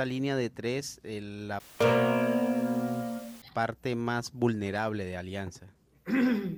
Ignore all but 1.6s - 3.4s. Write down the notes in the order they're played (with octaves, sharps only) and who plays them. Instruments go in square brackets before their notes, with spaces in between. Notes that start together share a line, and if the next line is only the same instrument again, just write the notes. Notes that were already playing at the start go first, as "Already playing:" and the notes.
[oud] B2 A#4 [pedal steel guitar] A#3 [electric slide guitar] C5 D5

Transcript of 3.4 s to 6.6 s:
parte más vulnerable de Alianza.